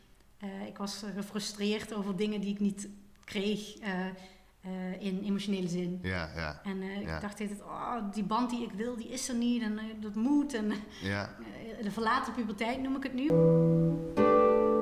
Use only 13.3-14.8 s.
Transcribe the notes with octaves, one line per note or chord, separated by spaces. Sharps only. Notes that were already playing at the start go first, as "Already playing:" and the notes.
Already playing: E3 B3 D4
A3 D4 G4 B4